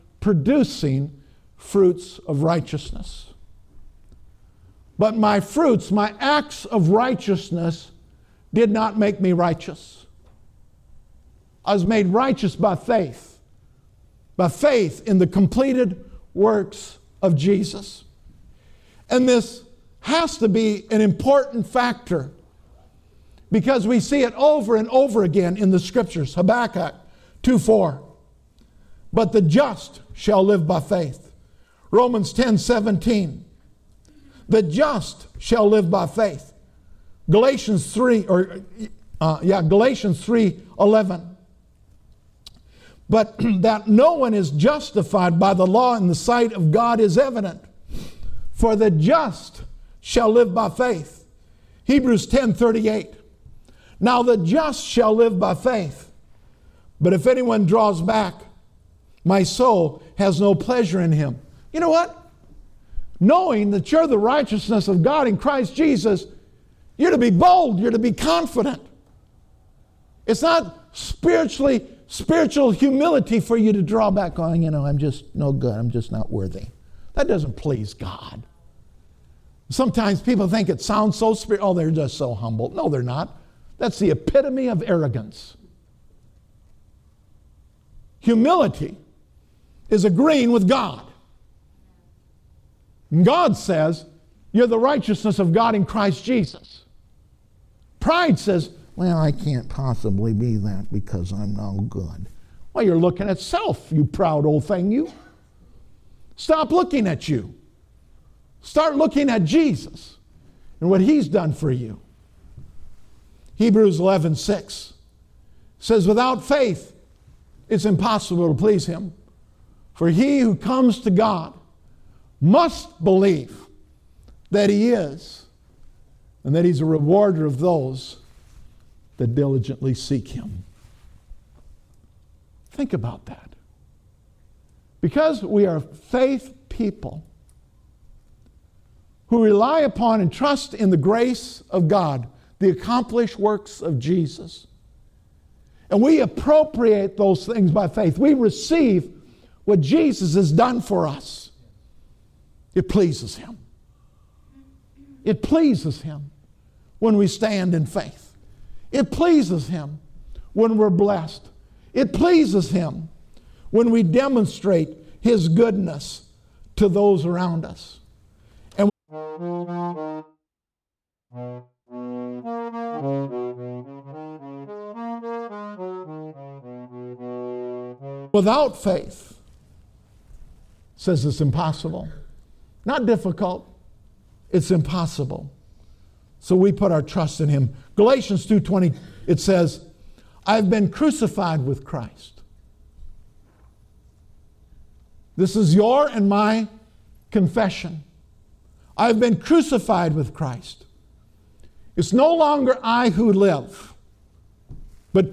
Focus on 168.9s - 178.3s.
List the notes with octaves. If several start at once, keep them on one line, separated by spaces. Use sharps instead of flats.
D#3
F3
F3
D#3
B2
B2
A#3
A#3
D#3
C#3
B2
B2
C#3
C#3
D#3
C#3
G#3
A#3
A#3
G#3
F#3
D#3
C#3
B2
B2
B2
C#3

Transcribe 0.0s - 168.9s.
producing fruits of righteousness. But my fruits, my acts of righteousness, did not make me righteous. I was made righteous by faith, by faith in the completed works of Jesus. And this has to be an important factor because we see it over and over again in the scriptures. Habakkuk 2 4. But the just shall live by faith. Romans 10 17. The just shall live by faith. Galatians 3, or uh, yeah, Galatians 3 11. But that no one is justified by the law in the sight of God is evident. For the just shall live by faith. Hebrews 10 38. Now the just shall live by faith. But if anyone draws back, my soul has no pleasure in him. You know what? Knowing that you're the righteousness of God in Christ Jesus, you're to be bold, you're to be confident. It's not spiritually spiritual humility for you to draw back on, you know, I'm just no good, I'm just not worthy. That doesn't please God. Sometimes people think it sounds so spiritual. Oh, they're just so humble. No, they're not. That's the epitome of arrogance. Humility is agreeing with God. And God says, You're the righteousness of God in Christ Jesus. Pride says, Well, I can't possibly be that because I'm no good. Well, you're looking at self, you proud old thing, you. Stop looking at you. Start looking at Jesus and what he's done for you. Hebrews 11 6 says, Without faith, it's impossible to please him. For he who comes to God must believe that he is and that he's a rewarder of those that diligently seek him. Think about that. Because we are faith people, who rely upon and trust in the grace of God, the accomplished works of Jesus. And we appropriate those things by faith. We receive what Jesus has done for us. It pleases Him. It pleases Him when we stand in faith. It pleases Him when we're blessed. It pleases Him when we demonstrate His goodness to those around us. And